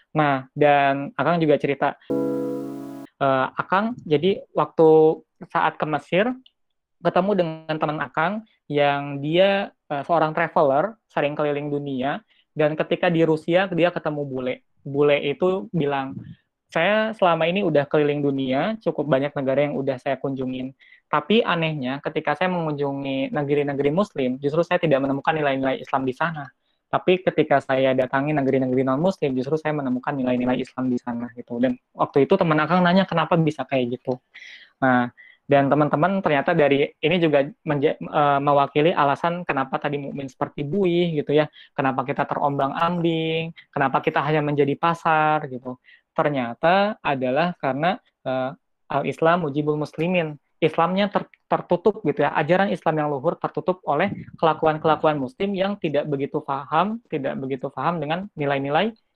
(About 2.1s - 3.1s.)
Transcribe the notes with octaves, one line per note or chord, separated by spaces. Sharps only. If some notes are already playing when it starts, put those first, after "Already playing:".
Already playing: C#3 G#3 C#4 E4 B4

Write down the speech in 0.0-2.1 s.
Nah dan akang juga cerita